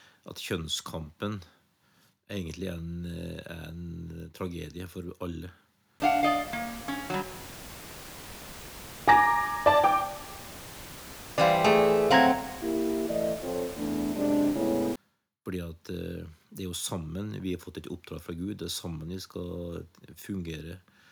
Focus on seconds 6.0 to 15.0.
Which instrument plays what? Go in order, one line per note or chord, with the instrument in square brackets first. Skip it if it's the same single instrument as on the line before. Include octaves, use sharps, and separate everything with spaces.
[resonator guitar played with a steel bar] D4 F5 F#5
D5 D#5 F5
A#3
C#4
F#3 G3
[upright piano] G#5 [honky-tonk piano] A#5 D6 A#6
[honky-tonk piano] D5 A5
G5 D6
[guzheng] E3 G3 C5 [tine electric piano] D5 F5
[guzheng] A3 [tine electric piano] G#4 D5
[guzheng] F#3 C4 [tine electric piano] F5 A#5 G#6
[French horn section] A#3 E4 G4
E3 A3 D5 D#5
F2 C4 F4 A4 C#5
E2 A3 D4
F#2 C3 G#3 D4
A2 C#3 G#3 B3 E4